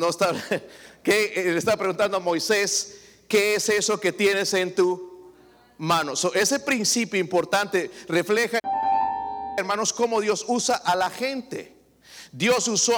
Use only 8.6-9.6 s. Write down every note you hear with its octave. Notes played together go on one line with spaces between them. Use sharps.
G5
A5
G5
A5
A#5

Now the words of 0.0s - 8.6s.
no está que eh, le está preguntando a Moisés, ¿qué es eso que tienes en tu mano? ese principio importante refleja,